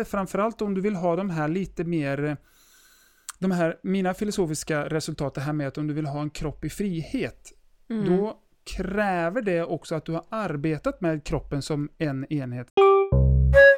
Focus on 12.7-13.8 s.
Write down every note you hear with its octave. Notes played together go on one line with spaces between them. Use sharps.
G4 D6
C2
C#5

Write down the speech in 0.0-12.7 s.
Framförallt om du vill ha de här lite mer... eh, De här, mina filosofiska resultat, det här med att om du vill ha en kropp i frihet, Mm. då kräver det också att du har arbetat med kroppen som en enhet.